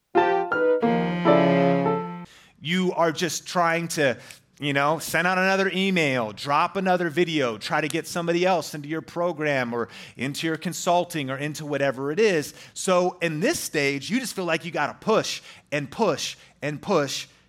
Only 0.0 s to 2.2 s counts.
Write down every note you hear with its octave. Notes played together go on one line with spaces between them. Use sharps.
F3 F4 G4 A5
D#4 B4 F6
D#2 F3 A#3
C#3 E4 A4 D5
A4